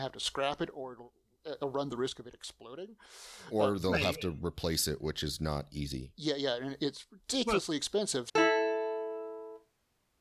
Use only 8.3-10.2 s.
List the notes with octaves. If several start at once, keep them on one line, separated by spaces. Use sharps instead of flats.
E4 A4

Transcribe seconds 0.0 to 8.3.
have to scrap it, or it'll, it'll run the risk of it exploding. or they'll Right. have to replace it, which is not easy. Yeah, yeah, and it's ridiculously expensive.